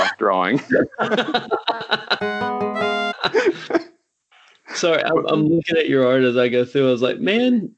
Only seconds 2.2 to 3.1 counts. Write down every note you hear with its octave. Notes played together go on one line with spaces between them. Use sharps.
G#3 F#5
B3
G#3
E5
G#3 F5